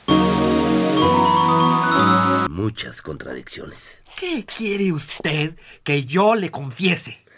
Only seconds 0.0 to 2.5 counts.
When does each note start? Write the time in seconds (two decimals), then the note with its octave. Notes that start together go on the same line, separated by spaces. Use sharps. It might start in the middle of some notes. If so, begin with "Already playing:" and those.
0.08 D#2 C#3 F#3 A#3 D#4 C#6
0.97 C#6
1.02 F#2 E3 B3 B5
1.14 A#5
1.25 B5
1.37 C#6
1.49 D#6
1.60 C#6
1.72 D#6
1.84 F#6
1.92 E6
1.95 G#2 F#3 C#4 D#6
2.08 E6